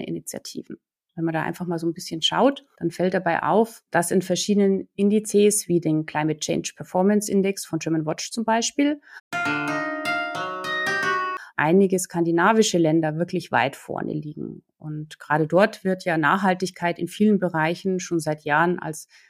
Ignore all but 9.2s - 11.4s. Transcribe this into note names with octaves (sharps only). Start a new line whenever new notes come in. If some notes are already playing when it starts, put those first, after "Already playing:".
F4
D3
D#4
F5
F#3
D#5
G4
F#4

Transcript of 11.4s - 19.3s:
einige skandinavische Länder wirklich weit vorne liegen. Und gerade dort wird ja Nachhaltigkeit in vielen Bereichen schon seit Jahren als